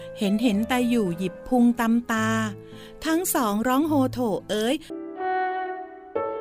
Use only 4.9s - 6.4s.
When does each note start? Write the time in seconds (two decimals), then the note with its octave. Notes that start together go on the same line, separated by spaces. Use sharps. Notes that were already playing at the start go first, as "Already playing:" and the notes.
Already playing: D4 E4 G4
5.18 F#4
6.15 A4 C#5